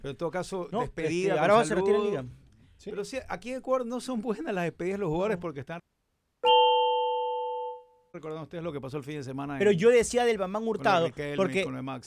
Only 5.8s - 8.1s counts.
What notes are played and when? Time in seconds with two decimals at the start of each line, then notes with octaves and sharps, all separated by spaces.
6.44 B4 A5 F7 G7